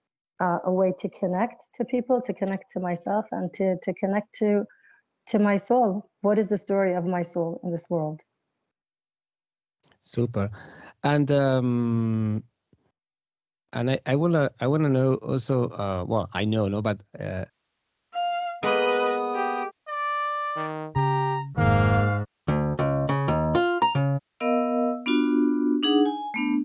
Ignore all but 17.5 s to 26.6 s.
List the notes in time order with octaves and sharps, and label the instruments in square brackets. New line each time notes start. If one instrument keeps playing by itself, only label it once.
[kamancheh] F5
[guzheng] G#3 A#3 [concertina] B3 D#6 [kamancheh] B4 D#5
[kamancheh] G4
[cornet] D5
[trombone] D#3
[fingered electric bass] C#3 [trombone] G4 [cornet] A#5
[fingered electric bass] F1 D#3 [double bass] G#2 [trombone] A#3 [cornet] F5
[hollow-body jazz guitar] D2
C#2
C#3
D#2
F4
A#5
C#3
[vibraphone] B3 A#4 D#5 F5 E6
B3 D4 F4 F#4
D4 D#4 G#4 F#5
G#5
A3 B3 D4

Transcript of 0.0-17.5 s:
a, a way to connect to people to connect to myself and to to connect to to my soul. What is the story of my soul in this world? Super. And um, and I, I wanna I wanna know also uh, well I know no but uh,